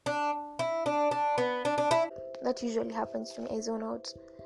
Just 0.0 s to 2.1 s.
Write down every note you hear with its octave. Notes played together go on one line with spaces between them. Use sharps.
D4
E4
D4
D4
B3
D4
D4
E4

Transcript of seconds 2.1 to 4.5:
That usually happens to me. I zone out.